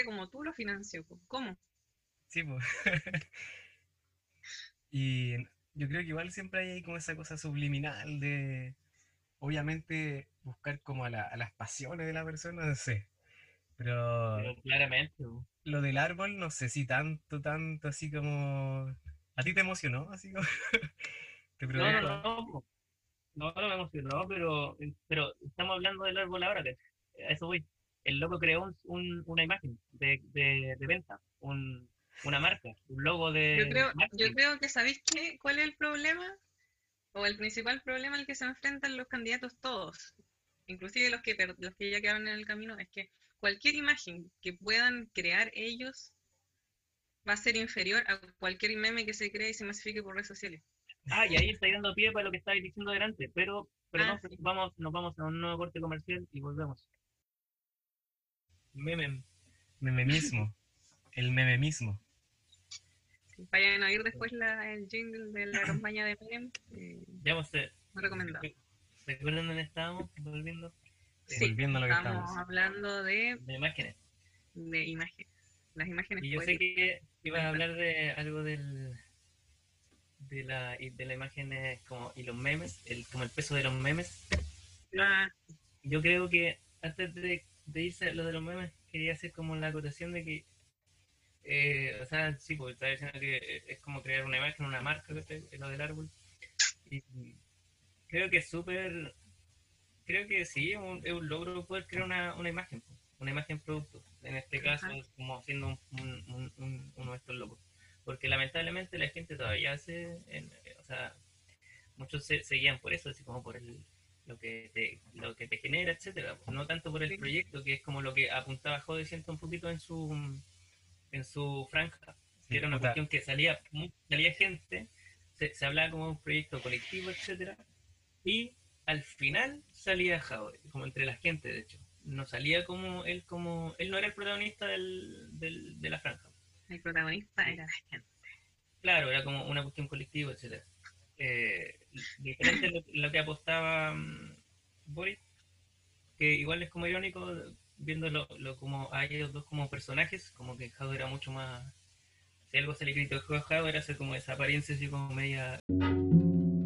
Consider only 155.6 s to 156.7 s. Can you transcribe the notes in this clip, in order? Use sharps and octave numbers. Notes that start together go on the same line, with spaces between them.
F#2
F#4
F3
C4